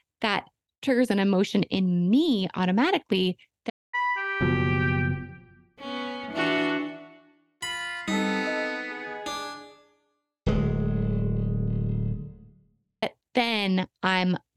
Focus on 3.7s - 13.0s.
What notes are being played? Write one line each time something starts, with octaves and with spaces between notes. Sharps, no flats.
B5
G4
F#1 B2 F3
B3 C#4
E3 D4 F#4
F4 B5
G3 B3 C4 D#4 A4 B6
D#5
G#4
D4
D1 G#3